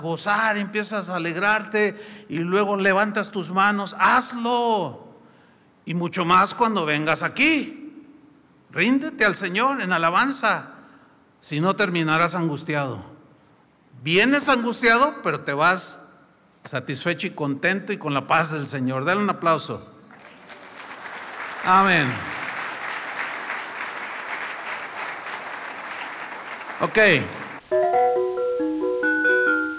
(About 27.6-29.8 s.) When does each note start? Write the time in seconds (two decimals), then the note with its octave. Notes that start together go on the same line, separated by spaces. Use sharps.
27.71 F#4 D#5
27.83 F5
27.93 B4 F#5
28.16 F#4
28.37 B4
28.60 D#4
28.81 F#4 B4
29.03 D#4 F#6
29.24 F#4 B4 F#6
29.46 D#4 F6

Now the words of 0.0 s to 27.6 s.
gozar, empiezas a alegrarte y luego levantas tus manos, hazlo. Y mucho más cuando vengas aquí. Ríndete al Señor en alabanza, si no terminarás angustiado. Vienes angustiado, pero te vas satisfecho y contento y con la paz del Señor. Dale un aplauso. Amén. Ok.